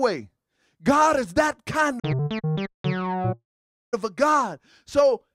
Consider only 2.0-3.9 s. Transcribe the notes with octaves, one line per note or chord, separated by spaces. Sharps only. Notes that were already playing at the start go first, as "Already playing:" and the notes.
D3 D#3
C3
D3
A3
D#3
G3
D3 F#3
A#2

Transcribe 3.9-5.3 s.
of a God. So